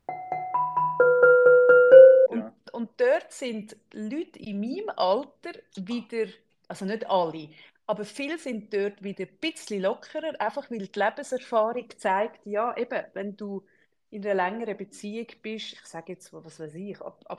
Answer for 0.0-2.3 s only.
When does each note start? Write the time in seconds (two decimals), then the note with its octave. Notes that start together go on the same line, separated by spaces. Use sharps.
0.09 F#5
0.32 F#5
0.54 B5
0.77 B5
1.00 B4
1.23 B4
1.46 B4
1.69 B4
1.92 C5